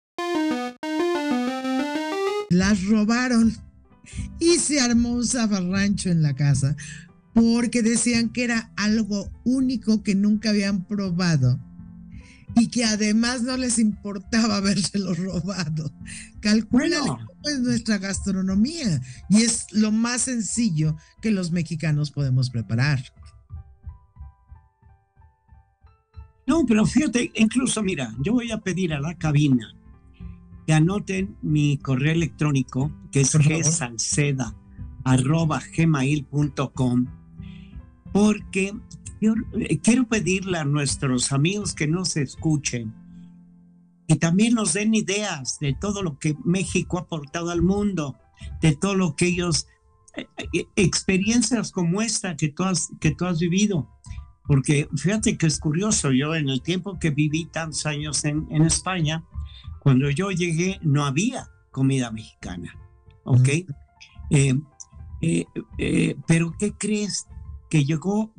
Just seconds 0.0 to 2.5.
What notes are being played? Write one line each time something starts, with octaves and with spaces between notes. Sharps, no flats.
F4
D#4
B3
D#4
F4
D4
B3
C4
C4
D4
D#4
G4
G#4